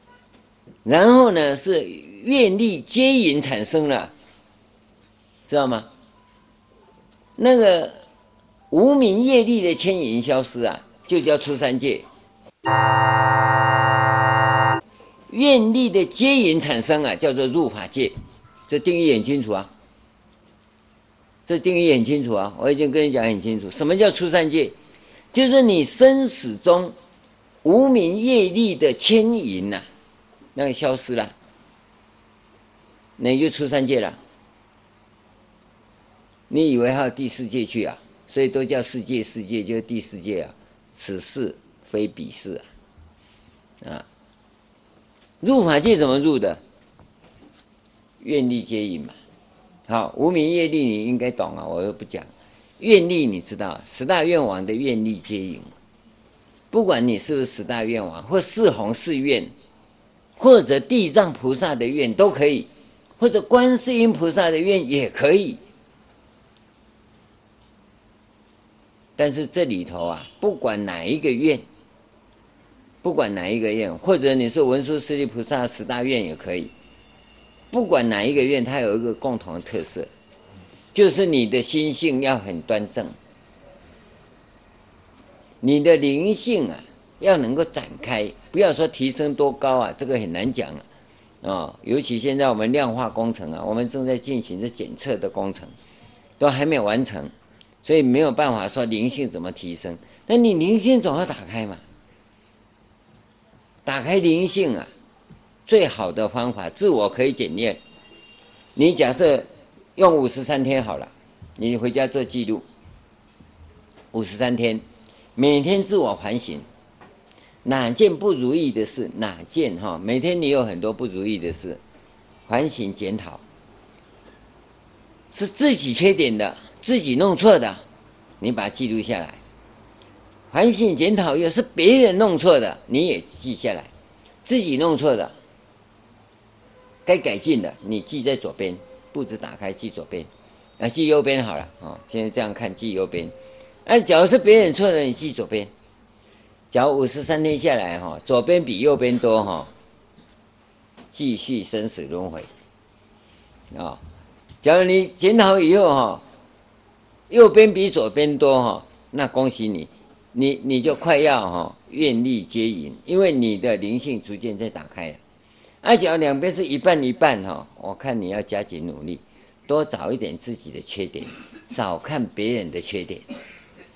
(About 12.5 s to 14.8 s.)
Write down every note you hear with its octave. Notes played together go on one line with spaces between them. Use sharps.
A2 C3 A#5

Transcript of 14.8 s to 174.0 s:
愿力的接引产生啊，叫做入法界。这定义很清楚啊，这定义很清楚啊，我已经跟你讲很清楚。什么叫出三界？就是你生死中无明业力的牵引呐、啊，那个消失了，那就出三界了。你以为还有第四界去啊？所以都叫世界，世界就是第四界啊。此世非彼世啊！啊，入法界怎么入的？愿力接引嘛。好，无名业力你应该懂啊，我又不讲。愿力你知道，十大愿王的愿力接引，不管你是不是十大愿王，或四弘誓愿，或者地藏菩萨的愿都可以，或者观世音菩萨的愿也可以。但是这里头啊，不管哪一个愿，不管哪一个愿，或者你是文殊师利菩萨十大愿也可以，不管哪一个院，它有一个共同的特色，就是你的心性要很端正，你的灵性啊要能够展开，不要说提升多高啊，这个很难讲啊，哦，尤其现在我们量化工程啊，我们正在进行着检测的工程，都还没有完成。所以没有办法说灵性怎么提升，那你灵性总要打开嘛？打开灵性啊，最好的方法，自我可以检验。你假设用五十三天好了，你回家做记录。五十三天，每天自我反省，哪件不如意的事，哪件哈？每天你有很多不如意的事，反省检讨，是自己缺点的。自己弄错的，你把它记录下来；反省检讨又是别人弄错的，你也记下来。自己弄错的，该改进的，你记在左边，簿子打开记左边，啊，记右边好了啊。现在这样看，记右边。哎，假如是别人错的，你记左边。假如五十三天下来哈，左边比右边多哈，继续生死轮回。啊，假如你检讨以后哈。右边比左边多哈，那恭喜你，你你就快要哈愿力接引，因为你的灵性逐渐在打开了。而且两边是一半一半哈，我看你要加紧努力，多找一点自己的缺点，少看别人的缺点。